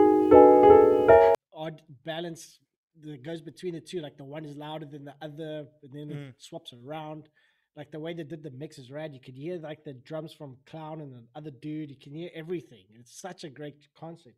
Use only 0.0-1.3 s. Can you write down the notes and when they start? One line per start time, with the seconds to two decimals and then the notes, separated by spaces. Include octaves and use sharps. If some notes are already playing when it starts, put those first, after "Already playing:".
Already playing: D#4 F#4 G#4 A#4
0.31 D4 F#4 A4 B4 D#5 G#5
0.63 G#4
0.70 A4
1.08 A#4 C#5 E5 G#5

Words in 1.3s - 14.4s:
odd balance that goes between the two. Like the one is louder than the other and then Mm. it swaps around. Like the way they did the mix is rad. You could hear like the drums from clown and the other dude. You can hear everything. It's such a great concert.